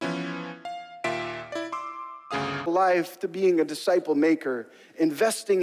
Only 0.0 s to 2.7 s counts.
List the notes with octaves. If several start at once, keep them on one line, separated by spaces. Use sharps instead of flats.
E3 F3 B3 C#4 E4
F5
D#2 A#2 F4 E5 B6 D7
E4 D5
C6 D6 E6
G1 D2 C#3 G#4 F5 D#6